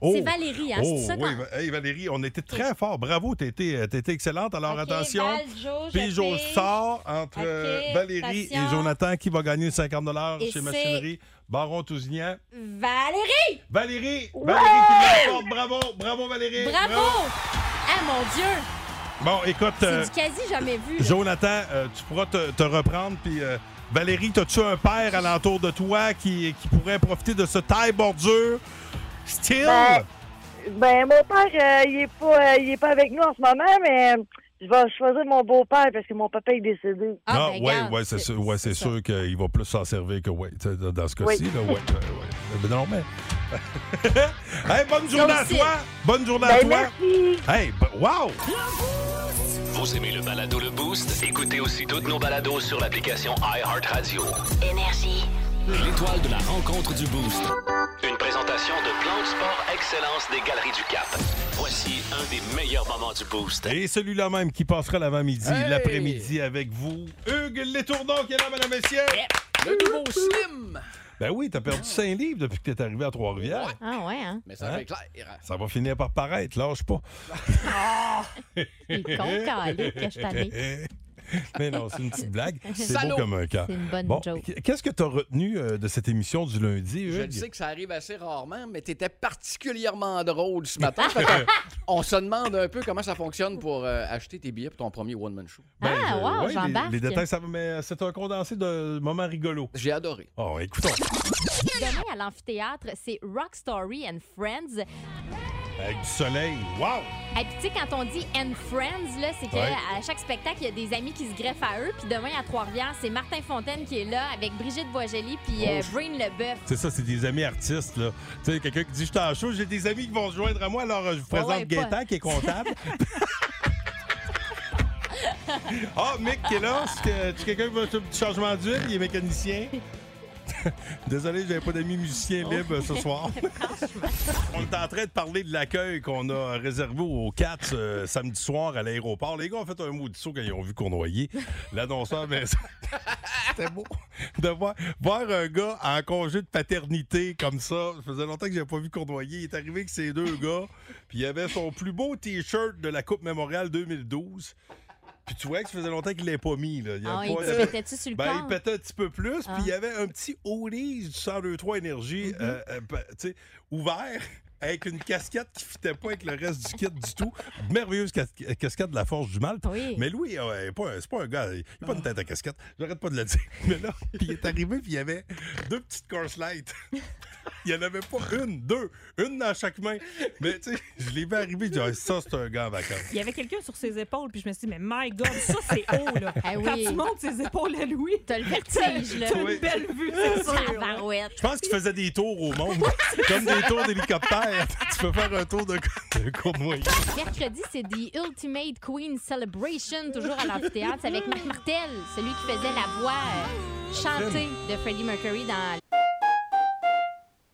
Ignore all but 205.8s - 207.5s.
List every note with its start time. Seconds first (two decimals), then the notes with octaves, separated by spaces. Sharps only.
205.92 F5
206.22 G#5
206.52 G5
206.83 F5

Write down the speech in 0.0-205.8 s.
Oh. C'est Valérie, hein, Oh, c'est ça oui, hey, Valérie, on était très fort. Bravo, t'as été, euh, t'as été excellente. Alors, attention. Val, Jo, Puis je Jo fige. sort entre euh, Valérie attention. et Jonathan qui va gagner 50 Et chez Machinerie Baron Tousignan. Valérie! Valérie! Valérie qui l'emporte. Bravo! Bravo, Valérie! Bravo! Ah, mon Dieu! Bon, écoute, C'est euh, du quasi jamais vu. là. Jonathan, euh, tu pourras te, te reprendre. Puis euh, Valérie, as-tu un père alentour de toi qui, qui pourrait profiter de ce taille bordure? Still? Ben, ben, mon père, euh, il est pas, euh, il est pas avec nous en ce moment, mais euh, je vais choisir mon beau-père parce que mon papa est décédé. Ah, ben, ouais, ouais, c'est sûr, ouais, sûr qu'il va plus s'en servir que ouais, dans ce cas-ci. Oui. Là, ouais, ouais, ouais. Mais non, mais. hey, bonne journée à toi! Bonne journée à Ben, toi! merci. Hey, b- wow! Vous aimez le balado Le Boost? Écoutez aussi toutes nos balados sur l'application iHeartRadio. Énergie. L'étoile de la rencontre du Boost. Une présentation de Plan de Sport Excellence des Galeries du Cap. Voici un des meilleurs moments du Boost. Et celui-là même qui passera l'avant-midi, Hey! l'après-midi avec vous. Hugues Létourneau qui est là, mesdames et messieurs! Le nouveau slim! Ben oui, t'as perdu 5 livres depuis que t'es arrivé à Trois-Rivières. Ah, ouais, hein? Mais ça Hein? fait clair. Ça va finir par paraître, lâche pas. Il est con, calé, que je t'allais. Mais non, c'est une petite blague. C'est beau comme un camp. C'est une bonne Bon, joke. qu'est-ce que t'as retenu euh, de cette émission du lundi, Je le sais que ça arrive assez rarement, mais t'étais particulièrement drôle ce matin. Fait que on se demande un peu comment ça fonctionne pour euh, acheter tes billets pour ton premier one-man show. Ah, euh, wow, ouais, les- j'embarque. les, détails, ça mais c'est un condensé de moments rigolos. J'ai adoré. Oh, écoutons. Demain, à l'amphithéâtre, c'est Rock Story and Friends. Avec du soleil. Wow! Et puis, tu sais, quand on dit and friends, là, c'est qu'à Ouais. chaque spectacle, il y a des amis qui se greffent à eux. Puis demain, à Trois-Rivières, c'est Martin Fontaine qui est là avec Brigitte Boisjoli puis euh, Oh. Brain Leboeuf. C'est ça, c'est des amis artistes, là. Tu sais, quelqu'un qui dit Je suis en show, j'ai des amis qui vont se joindre à moi, alors euh, je vous présente ouais, Gaétan, pas- qui est comptable. Ah, Mick qui est là. Que quelqu'un qui veut un petit changement d'huile? Il est mécanicien. Désolé, j'avais pas d'amis musiciens libres ce soir. On est en train de parler de l'accueil qu'on a réservé aux Cats euh, samedi soir à l'aéroport. Les gars ont fait un mot de saut quand ils ont vu Cournoyer. L'annonceur, mais c'était beau de voir, voir un gars en congé de paternité comme ça. Ça faisait longtemps que j'avais pas vu Cournoyer. Il est arrivé avec ses deux gars, puis il avait son plus beau T-shirt de la Coupe Mémoriale 2012. Puis tu vois que ça faisait longtemps qu'il l'avait pas mis. Là. Il, Ah, il pas- te pétait-tu sur le ben, il pétait un petit peu plus, Ah. puis il y avait un petit Olise du 102.3 Énergie Mm-hmm. euh, euh, ouvert avec une casquette qui fitait pas avec le reste du kit du tout. Merveilleuse cas- casquette de la force du. Oui. Mais lui, euh, c'est pas un gars, il n'a pas une tête à casquette. J'arrête pas de le dire. Mais là, il est arrivé, puis il y avait deux petites course lights. il y en avait pas une, deux. Une dans chaque main. Mais tu sais, je l'ai vu arriver, je dis, Ah, ça, c'est un gars en vacances. Il y avait quelqu'un sur ses épaules, puis je me suis dit, mais my God, ça, c'est haut, là. Ah oui. Quand tu montes ses épaules à Louis, T'as le vertige, là. t'as Oui. une belle vue, c'est sûr. Je pense qu'il faisait des tours au monde. comme des tours d'hélicoptère. tu peux faire un tour de, de Cournoyer. Mercredi, c'est The Ultimate Queen Celebration, toujours à l'amphithéâtre. C'est avec Marc Martel, celui qui faisait la voix euh, chantée de Freddie Mercury dans